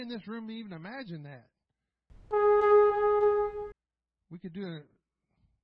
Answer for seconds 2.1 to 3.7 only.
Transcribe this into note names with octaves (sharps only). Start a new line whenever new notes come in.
G#4
G#4
G#4
G#4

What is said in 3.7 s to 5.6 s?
We could do a